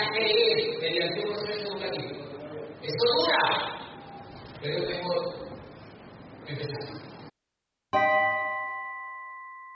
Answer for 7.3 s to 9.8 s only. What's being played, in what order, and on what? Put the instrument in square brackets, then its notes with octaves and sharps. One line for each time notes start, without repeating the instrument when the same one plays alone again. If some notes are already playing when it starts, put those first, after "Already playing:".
[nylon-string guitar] D#5 G5 [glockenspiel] C6 B6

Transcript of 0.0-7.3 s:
a creer mediante un proceso educativo. Esto dura, pero es mejor empezar.